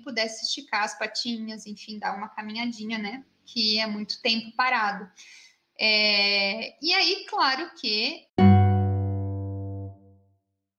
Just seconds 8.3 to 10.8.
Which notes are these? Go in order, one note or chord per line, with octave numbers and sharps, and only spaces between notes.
G2 F#4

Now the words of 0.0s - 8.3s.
pudesse esticar as patinhas, enfim, dar uma caminhadinha, né? Que é muito tempo parado. É, e aí, claro que